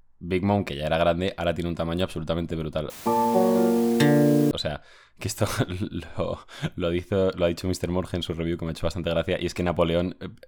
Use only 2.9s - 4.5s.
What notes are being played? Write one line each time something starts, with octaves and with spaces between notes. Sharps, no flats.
A#2 A5 D6
F#3
F4
D3